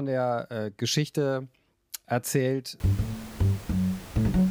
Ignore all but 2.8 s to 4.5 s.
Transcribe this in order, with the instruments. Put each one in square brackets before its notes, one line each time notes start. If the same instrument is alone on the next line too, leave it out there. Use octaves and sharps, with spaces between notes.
[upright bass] G2
A2
G2
F#2
A2
G2
F#3